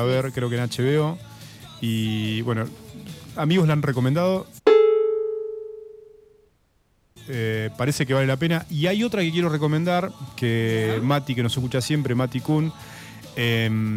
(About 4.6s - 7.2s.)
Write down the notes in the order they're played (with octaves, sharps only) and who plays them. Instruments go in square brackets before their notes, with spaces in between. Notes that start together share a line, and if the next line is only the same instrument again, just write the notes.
[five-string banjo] G#4 A4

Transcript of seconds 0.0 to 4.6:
ver, creo que en HBO. Y bueno, amigos la han recomendado,